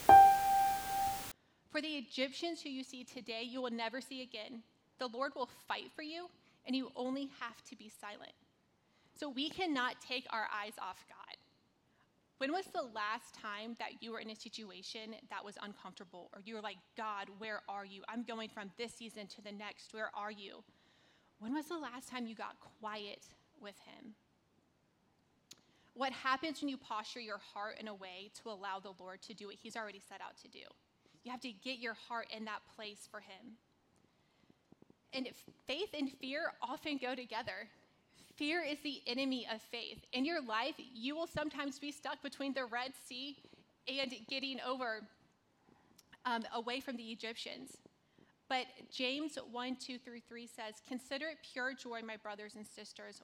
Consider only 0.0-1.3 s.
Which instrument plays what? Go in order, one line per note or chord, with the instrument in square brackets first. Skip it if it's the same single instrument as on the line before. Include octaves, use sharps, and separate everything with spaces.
[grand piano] G5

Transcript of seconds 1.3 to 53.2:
For the Egyptians who you see today, you will never see again. The Lord will fight for you, and you only have to be silent. So we cannot take our eyes off God. When was the last time that you were in a situation that was uncomfortable, or you were like, God, where are you? I'm going from this season to the next. Where are you? When was the last time you got quiet with Him? What happens when you posture your heart in a way to allow the Lord to do what He's already set out to do? You have to get your heart in that place for Him. And faith and fear often go together. Fear is the enemy of faith. In your life, you will sometimes be stuck between the Red Sea and getting over um, away from the Egyptians. But James 1 2 through 3 says, Consider it pure joy, my brothers and sisters,